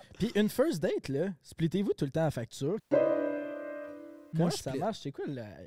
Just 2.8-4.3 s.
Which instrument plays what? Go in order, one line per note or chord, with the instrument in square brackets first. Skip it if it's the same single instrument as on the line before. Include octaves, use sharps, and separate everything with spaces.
[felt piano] D4 E4 B4 C5 D5 D#5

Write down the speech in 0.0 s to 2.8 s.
Puis une first date, là, splittez-vous tout le temps à facture.